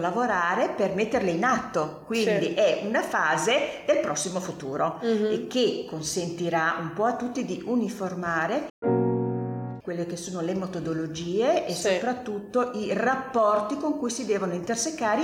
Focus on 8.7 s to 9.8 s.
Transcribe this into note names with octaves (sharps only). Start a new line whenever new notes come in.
B2 F#3 A#3 C#4 A#4